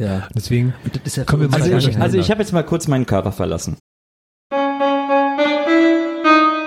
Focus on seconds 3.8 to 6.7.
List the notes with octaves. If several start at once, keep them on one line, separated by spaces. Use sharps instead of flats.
C#4
C#4
C#4
D4
E4
D#4